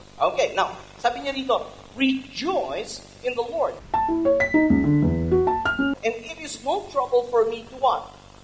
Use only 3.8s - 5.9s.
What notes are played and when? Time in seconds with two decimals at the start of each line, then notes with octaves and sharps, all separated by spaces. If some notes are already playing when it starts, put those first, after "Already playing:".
3.94 A5
4.08 E4
4.25 C#5
4.40 B6
4.54 D#4
4.70 C#2
4.84 D3
5.02 E2
5.31 F#4
5.47 A5
5.65 F6
5.79 C#4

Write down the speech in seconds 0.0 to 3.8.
Okay, now, sabi niya rito, rejoice in the Lord.